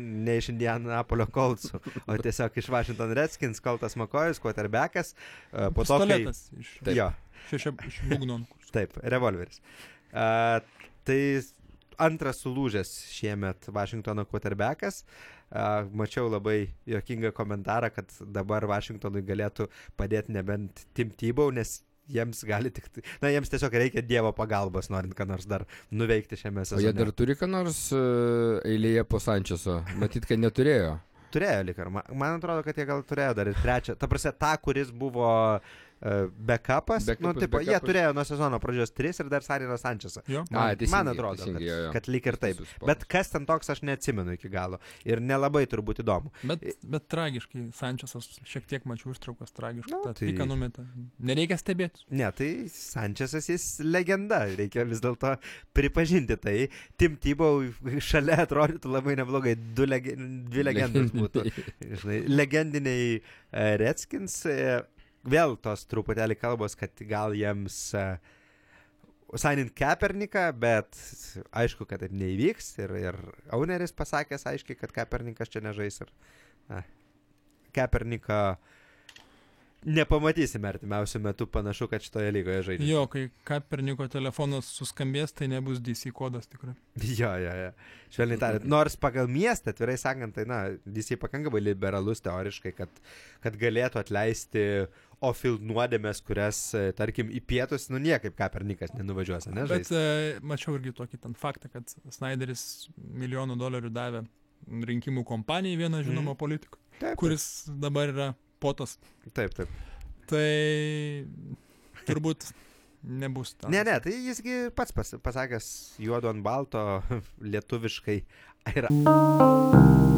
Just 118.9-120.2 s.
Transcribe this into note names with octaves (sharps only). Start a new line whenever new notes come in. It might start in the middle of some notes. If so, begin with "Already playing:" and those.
Already playing: D3
D#4
C4
C2 D#3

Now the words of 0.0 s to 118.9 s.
ne iš Indianapolio Coltsų, o tiesiog iš Washington Redskins, Coltas Makojus, quarterbackas. uh, Po to, kai... Iš, Taip. Jo, šešia, iš Bugnon. taip, revolveris. Uh, tai antras sulūžęs šiemet Washingtono quarterbackas. Mačiau labai jokingą komentarą, kad dabar Washingtonui galėtų padėti nebent Tim Tebow, nes jiems gali tik, na, jiems tiesiog reikia Dievo pagalbos, norint ką nors dar nuveikti šiame O sezone. jie dar turi ką nors uh, eilėje po Sančeso. Matyt, kad neturėjo. Turėjo lik ar man, atrodo, kad jie gal turėjo dar ir trečią. Ta prasme, tą, kuris buvo backupas. Backupas, nu, tipo, jie backupas. turėjo nuo sezono pradžios tris ir dar Sanino Sančesą. Man, man atrodo, kad, jo, jo. kad lyg ir taip. Bet kas ten toks, aš neatsimenu iki galo. Ir nelabai turbūt įdomu. Bet, bet tragiškai, Sančiasas šiek tiek mačiau ištraukas tragiškai. Nu, tai-. Tik numetė. Nereikia stebėti. Ne, tai Sančesas jis legenda, reikia vis dėlto pripažinti tai. Tim Tebow šalia atrodytų labai neblogai, du lege, dvi legendos būtų. Žinai, legendiniai e, Redskins, e, vėl tos truputėlį kalbos, kad gal jiems e, Sainint Kaperniką, bet aišku, kad taip neįvyks ir, ir Auneris pasakęs aiškiai, kad Kapernikas čia nežais ir na, Kaperniką nepamatysime artimiausių metų, panašu, kad šitoje lygoje žaidžia. Jo, kai Kaperniko telefonas suskambės, tai nebus DC kodas tikrai. Jo, jo, jo. Švelniai tariant. Nors pagal miestą, atvirai sakant, tai, na, DC pakankamai liberalus teoriškai, kad, kad galėtų atleisti ofild nuodėmės, kurias, e, tarkim, į pietus, nu niekaip Kapernikas nenuvažiuos, ne? Bet žaist. e, mačiau irgi tokį ten faktą, kad Snyderis milijonų dolerių davė rinkimų kompanijai vieną žinomą Mhm. politiką, Taip, kuris dabar yra potas. taip, taip. Tai turbūt nebus tas. Ne, ne, tai jisgi pats pas, pasakęs juodu ant balto lietuviškai ir